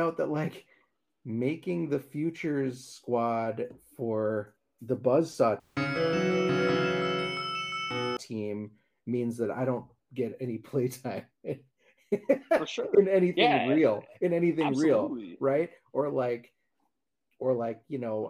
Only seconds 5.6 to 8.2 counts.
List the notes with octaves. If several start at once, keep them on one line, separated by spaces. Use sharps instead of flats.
C#3 C#7
E3 E6
F#3 E7
E3 E6
C#3 C#7
E3
C#3 E6
E7
E6
C#7
E6
E7
E6
B2 C#7